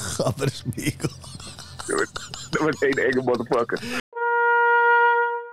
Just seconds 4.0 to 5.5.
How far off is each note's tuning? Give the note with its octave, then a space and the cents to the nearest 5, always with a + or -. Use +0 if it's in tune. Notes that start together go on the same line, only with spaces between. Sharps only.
A#4 +30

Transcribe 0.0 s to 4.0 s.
Gabber Smeagol. Dat was één enge motherfucker.